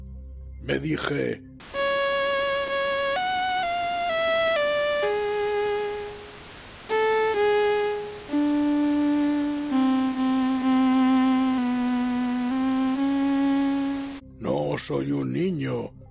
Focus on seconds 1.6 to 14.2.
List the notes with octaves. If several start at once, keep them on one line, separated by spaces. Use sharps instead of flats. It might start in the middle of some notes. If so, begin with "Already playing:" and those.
C#5
C#5
F#5
F5
E5
D5
G#4
A4
G#4
D4
C4
C4
C4
B3
C4
C#4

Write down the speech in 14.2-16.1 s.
no soy un niño,